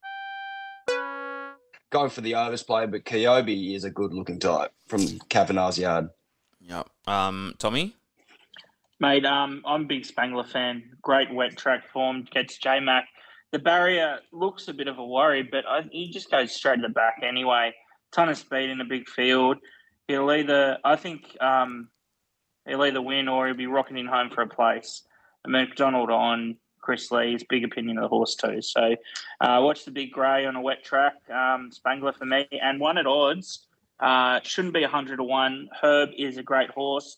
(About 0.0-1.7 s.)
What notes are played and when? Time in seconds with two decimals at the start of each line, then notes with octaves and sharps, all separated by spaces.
0.04 G5
0.88 C#4 B4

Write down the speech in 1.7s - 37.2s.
going for the overs play, but Kobe is a good looking type from Kavanagh's yard. Yep. Um, Tommy? Mate, um, I'm a big Spangler fan. Great wet track form, gets J Mac. The barrier looks a bit of a worry, but I, he just goes straight to the back anyway. Ton of speed in a big field. He'll either, I think, um, he'll either win or he'll be rocketing home for a place. And McDonald on Chris Lee's big opinion of the horse too. So, uh, watch the big grey on a wet track. Um, Spangler for me, and one at odds. Uh, shouldn't be 100 to 1. Herb is a great horse.